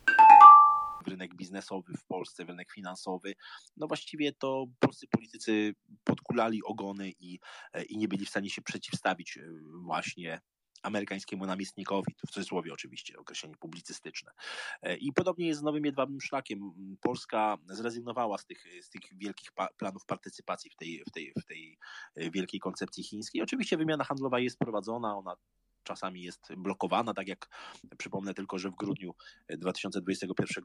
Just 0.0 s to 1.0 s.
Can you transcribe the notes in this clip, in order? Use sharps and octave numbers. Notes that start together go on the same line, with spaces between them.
G6
A5
G#5
D6